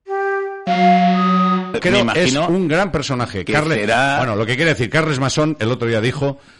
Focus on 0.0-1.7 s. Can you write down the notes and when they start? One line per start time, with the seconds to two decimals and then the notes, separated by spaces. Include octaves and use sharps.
0.07 G4
0.67 F#3 F5
1.14 D#6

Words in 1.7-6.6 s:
Yo creo que es un gran personaje. Carles, Bueno, lo que quiere decir, Carles Masón el otro día dijo